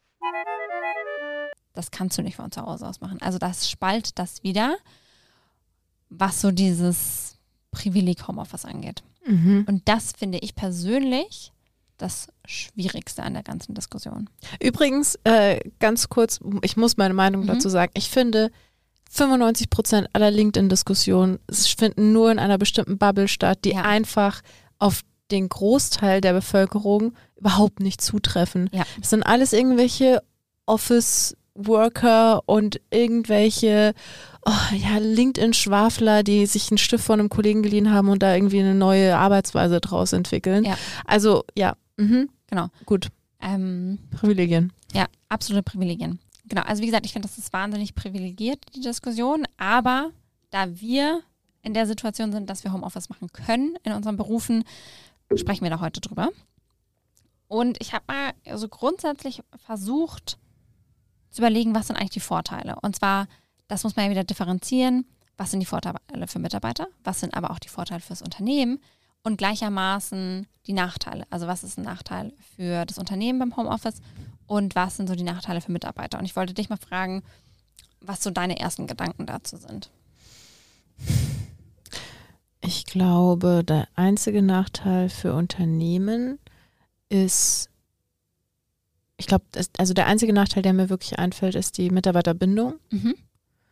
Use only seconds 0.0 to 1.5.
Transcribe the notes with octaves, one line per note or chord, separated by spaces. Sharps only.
F4 G#5 B5
E5 G#5
G#4 B4 F5 A5
E5
F4 D5 F5
E5 G#5
G#4 B4 E5
D5
D4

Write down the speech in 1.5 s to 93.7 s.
das kannst du nicht von zu Hause aus machen. Also das spaltet das wieder, was so dieses Privileg Homeoffice angeht. Mhm. Und das finde ich persönlich das Schwierigste an der ganzen Diskussion. Übrigens, äh, ganz kurz, ich muss meine Meinung Mhm. dazu sagen. Ich finde, 95 Prozent aller LinkedIn-Diskussionen finden nur in einer bestimmten Bubble statt, die Ja. einfach auf den Großteil der Bevölkerung überhaupt nicht zutreffen. Ja. Das sind alles irgendwelche Office-Worker und irgendwelche oh, ja, LinkedIn-Schwafler, die sich einen Stift von einem Kollegen geliehen haben und da irgendwie eine neue Arbeitsweise draus entwickeln. Ja. Also ja, mhm. Genau. gut, Ähm, Privilegien. ja, absolute Privilegien. Genau, also wie gesagt, ich finde, das ist wahnsinnig privilegiert, die Diskussion, aber da wir in der Situation sind, dass wir Homeoffice machen können in unseren Berufen, sprechen wir da heute drüber. Und ich habe mal so grundsätzlich versucht zu überlegen, was sind eigentlich die Vorteile. Und zwar, das muss man ja wieder differenzieren, was sind die Vorteile für Mitarbeiter, was sind aber auch die Vorteile fürs Unternehmen und gleichermaßen die Nachteile. Also was ist ein Nachteil für das Unternehmen beim Homeoffice und was sind so die Nachteile für Mitarbeiter. Und ich wollte dich mal fragen, was so deine ersten Gedanken dazu sind. Ich glaube, der einzige Nachteil für Unternehmen ist, ich glaube, also der einzige Nachteil, der mir wirklich einfällt, ist die Mitarbeiterbindung, Mhm.